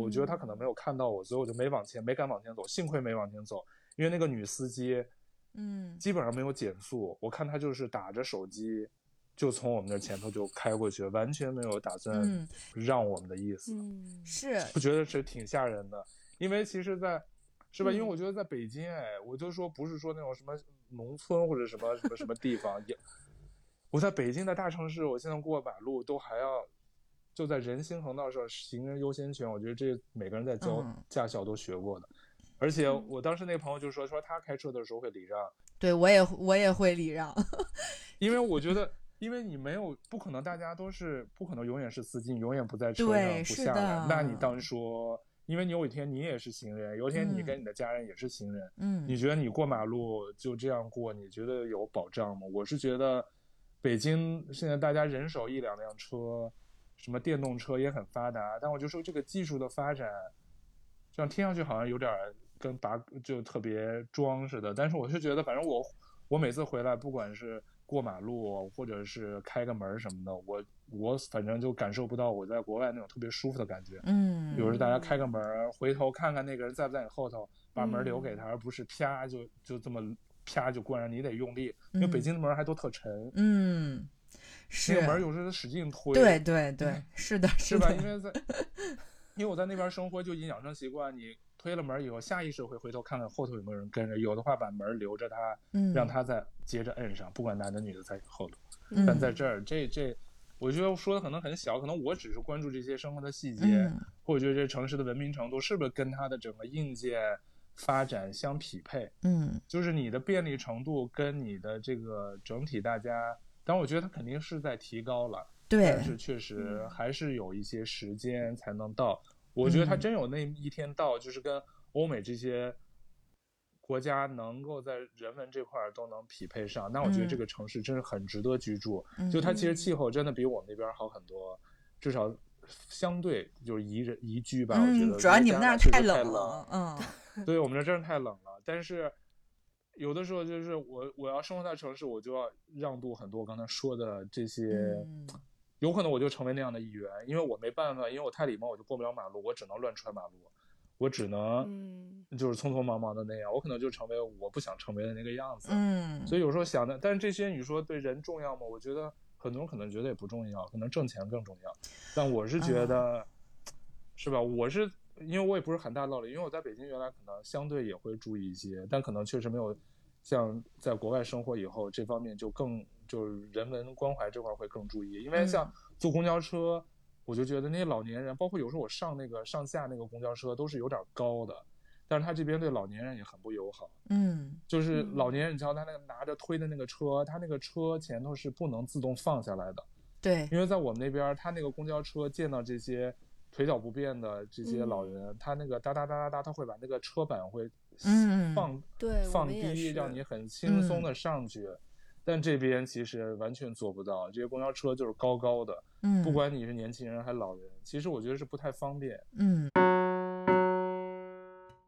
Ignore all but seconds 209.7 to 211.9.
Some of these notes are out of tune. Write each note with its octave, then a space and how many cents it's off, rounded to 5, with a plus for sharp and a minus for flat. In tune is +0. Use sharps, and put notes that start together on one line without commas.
F#3 -15
F#3 -5